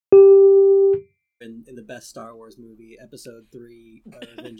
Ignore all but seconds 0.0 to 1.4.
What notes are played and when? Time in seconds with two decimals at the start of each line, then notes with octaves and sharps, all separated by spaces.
0.12 G4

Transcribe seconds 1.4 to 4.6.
in, in the best Star Wars movie, Episode Three, uh, Revenge